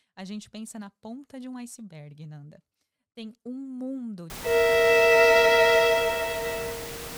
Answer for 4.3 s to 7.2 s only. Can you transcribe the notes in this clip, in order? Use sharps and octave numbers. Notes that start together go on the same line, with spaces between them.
A#4 E5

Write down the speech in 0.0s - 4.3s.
a gente pensa na ponta de um iceberg, Nanda. Tem um mundo